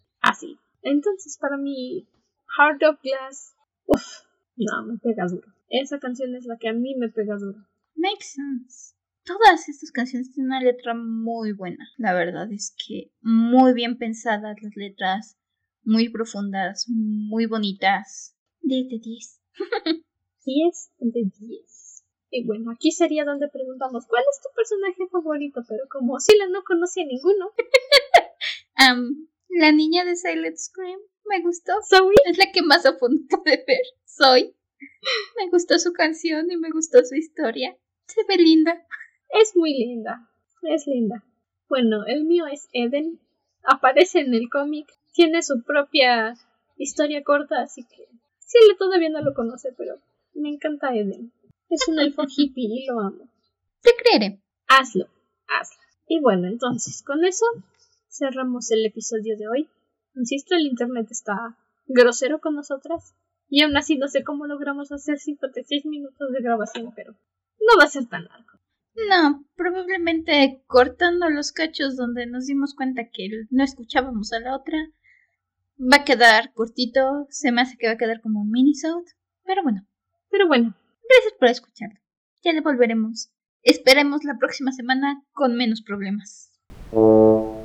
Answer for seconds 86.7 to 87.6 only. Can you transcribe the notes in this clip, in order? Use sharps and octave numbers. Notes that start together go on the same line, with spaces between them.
A2